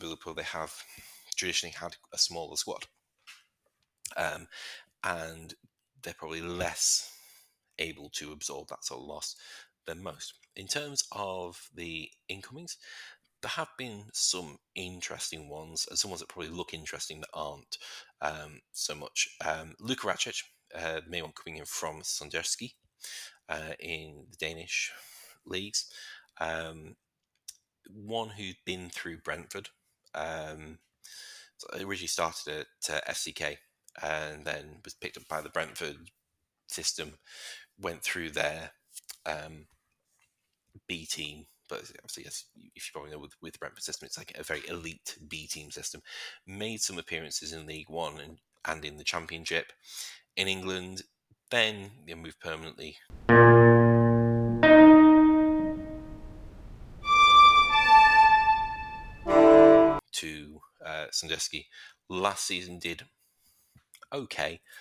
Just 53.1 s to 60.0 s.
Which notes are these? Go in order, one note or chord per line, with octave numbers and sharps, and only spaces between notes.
A#2
D#4
D6
A5
D3 G3 E4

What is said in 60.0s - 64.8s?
to uh, Sandusky. Last season did okay,